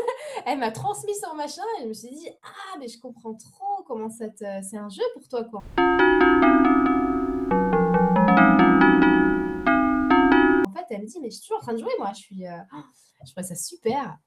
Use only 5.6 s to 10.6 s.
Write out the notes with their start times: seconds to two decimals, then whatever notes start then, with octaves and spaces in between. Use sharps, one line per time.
5.78 C#4 F4
5.99 D#4 F#4
6.21 C#4 F4
6.42 C4 D#4
6.65 C#4
6.86 C#4
7.51 F#3
7.73 F3
7.94 F#3
8.16 G#3
8.28 C#4
8.37 C4 D#4
8.59 C#4 F4
8.81 D#4 F#4
9.02 D#4 F#4
9.67 C4 D#4
10.10 C#4 F4
10.32 D#4 F#4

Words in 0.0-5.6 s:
elle m'a transmis son machin et je me suis dit ah mais je comprends trop comment ça c'est un jeu pour toi quoi.